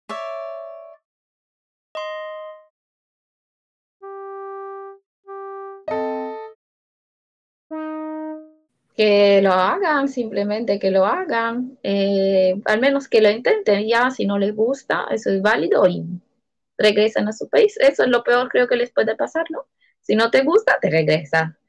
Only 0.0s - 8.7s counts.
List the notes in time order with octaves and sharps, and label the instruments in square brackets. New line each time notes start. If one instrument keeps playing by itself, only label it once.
[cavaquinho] C#5 D5 E5
[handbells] D#5 C6
[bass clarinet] G4
G4
[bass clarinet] C4 [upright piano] A4 D#5
[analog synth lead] D#4